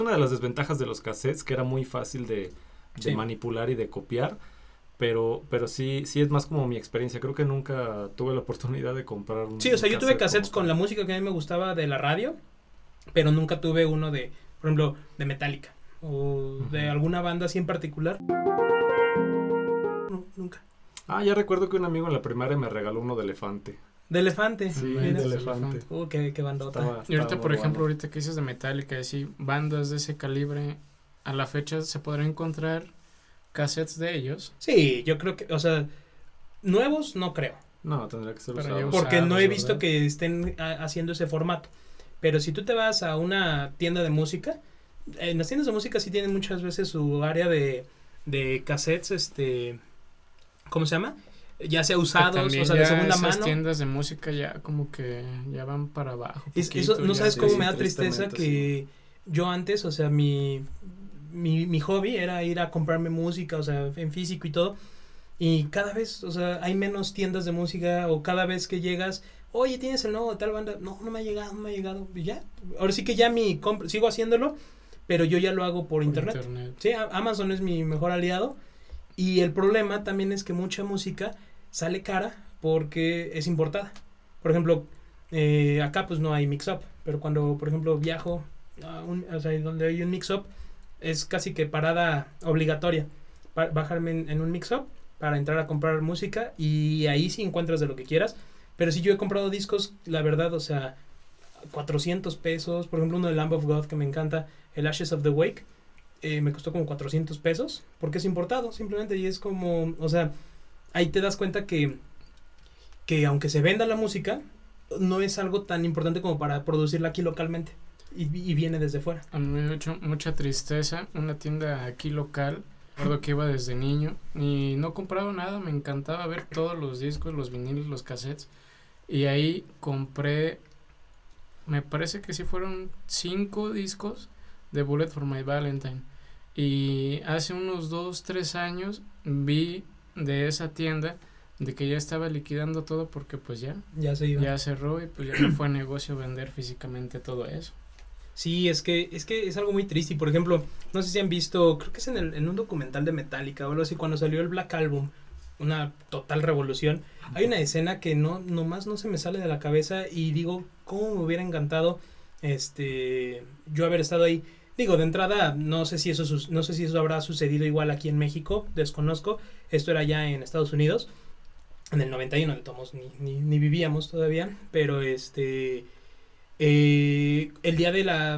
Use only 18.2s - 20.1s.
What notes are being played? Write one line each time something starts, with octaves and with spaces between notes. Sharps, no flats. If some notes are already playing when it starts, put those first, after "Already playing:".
Already playing: F3 C4
F4
G4
A#4
A#4
A#4
C5
A#4
F3 G#3 C4 A#4
A#4
A#4
A#4
G#4